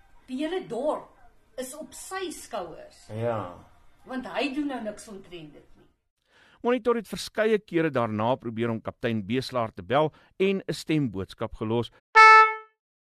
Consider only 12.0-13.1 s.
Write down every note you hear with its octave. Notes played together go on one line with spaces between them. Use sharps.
A4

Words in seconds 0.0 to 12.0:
Die hele dorp is op sy skouers ja. want hy doen nou niks omtrent dit nie. Monitor het verskeie kere daarna probeer om kaptein Beeslaar te bel en 'n stemboodskap gelos